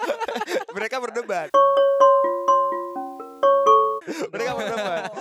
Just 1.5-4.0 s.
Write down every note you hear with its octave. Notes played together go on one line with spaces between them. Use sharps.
C#5 C#6
C#5
C#5 C6
F4
C#5 C6
F4
C#4
A#4
C#5 C#6
A4 C#6